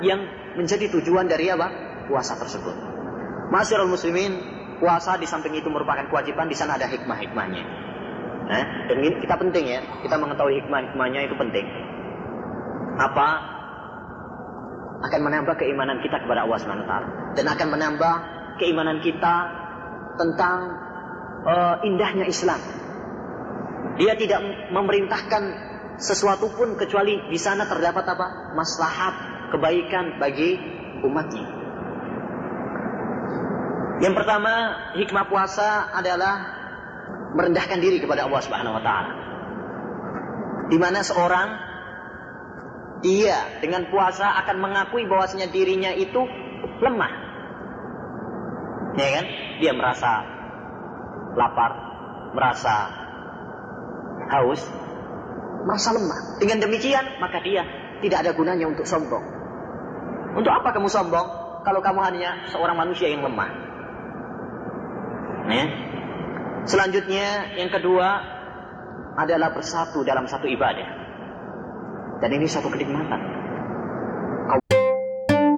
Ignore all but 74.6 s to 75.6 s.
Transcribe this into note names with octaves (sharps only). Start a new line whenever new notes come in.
C4
D4